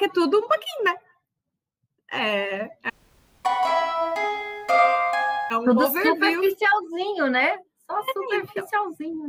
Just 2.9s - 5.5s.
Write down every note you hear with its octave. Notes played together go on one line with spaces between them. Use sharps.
F#5 B5 C#6
E4 E5 B5
G#4
C5 D#5 F5 D6
G#5